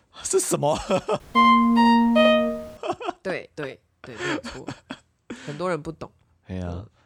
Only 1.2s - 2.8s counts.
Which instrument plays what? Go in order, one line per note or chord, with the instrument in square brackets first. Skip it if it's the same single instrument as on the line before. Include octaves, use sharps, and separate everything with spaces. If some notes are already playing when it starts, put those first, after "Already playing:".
[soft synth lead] A#3 [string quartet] C6
[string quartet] A#5
D#5